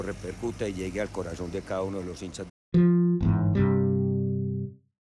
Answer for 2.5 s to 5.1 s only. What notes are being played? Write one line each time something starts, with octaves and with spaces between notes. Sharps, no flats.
F3
G1 E2 G#2
G2 C3 G3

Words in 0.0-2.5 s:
repercuta y llegue al corazón de cada uno de los hinchas